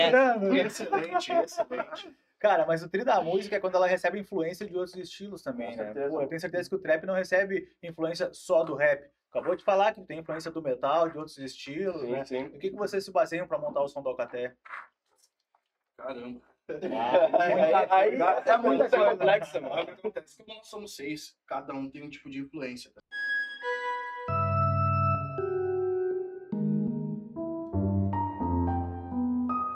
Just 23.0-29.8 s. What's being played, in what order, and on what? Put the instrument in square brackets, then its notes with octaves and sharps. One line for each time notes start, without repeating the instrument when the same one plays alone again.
[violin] G#6
B4 B6
[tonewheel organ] G2 C#3 E5 E6
F#4 G4
D#3 G#3 A#3
[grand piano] E4
G2
A#5
F2
G5
B3
D#6